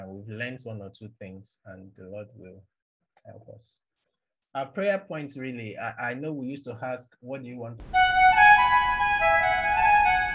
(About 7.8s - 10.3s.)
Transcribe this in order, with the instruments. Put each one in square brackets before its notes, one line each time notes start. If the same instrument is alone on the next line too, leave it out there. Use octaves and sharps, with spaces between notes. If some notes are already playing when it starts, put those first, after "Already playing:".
[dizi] F#5
F#5
A5
G#5
B5
G#5
E5
E5
F#5
G#5
A5
G#5
F#5